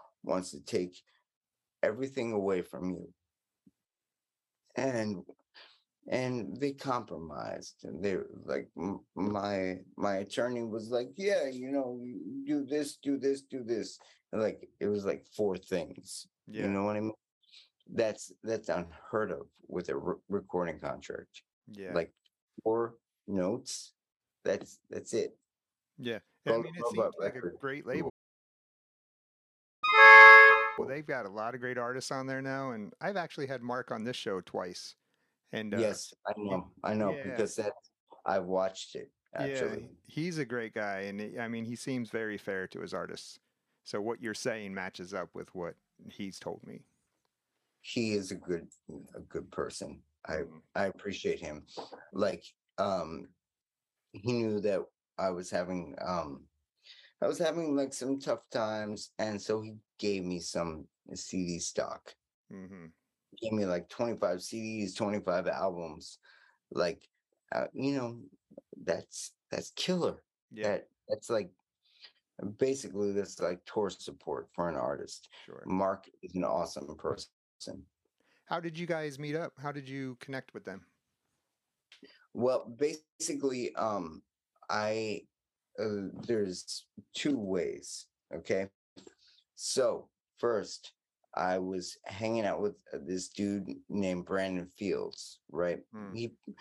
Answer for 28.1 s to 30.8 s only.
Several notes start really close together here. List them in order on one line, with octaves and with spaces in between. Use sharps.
D#6 C6 A4 C#5